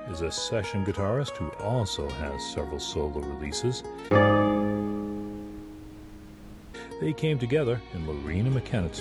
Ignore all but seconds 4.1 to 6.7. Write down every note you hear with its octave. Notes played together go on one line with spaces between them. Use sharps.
G#2 G#4 D5